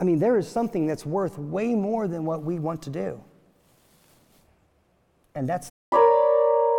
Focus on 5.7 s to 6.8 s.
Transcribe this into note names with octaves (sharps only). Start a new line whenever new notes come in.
A#4 C#5 D5 B5